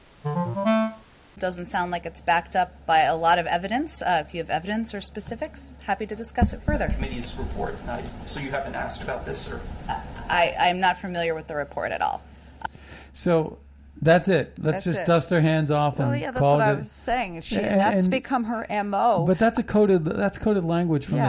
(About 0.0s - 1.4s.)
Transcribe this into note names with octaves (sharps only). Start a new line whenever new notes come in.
D3
F3
A#2
G3
A3